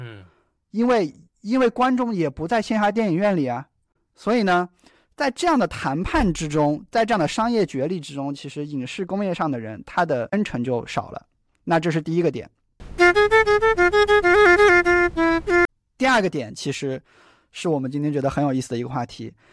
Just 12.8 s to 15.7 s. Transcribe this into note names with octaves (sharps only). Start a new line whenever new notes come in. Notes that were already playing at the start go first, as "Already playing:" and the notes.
F4
G#4
A4
G#4
A4
F4
G#4
G#4
F4
G#4
F4
G#4
F4
F4
E4
G#4
F4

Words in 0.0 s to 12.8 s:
嗯，因为因为观众也不在线下电影院里啊，所以呢，在这样的谈判之中，在这样的商业角力之中，其实影视工业上的人他的恩成就少了。那这是第一个点，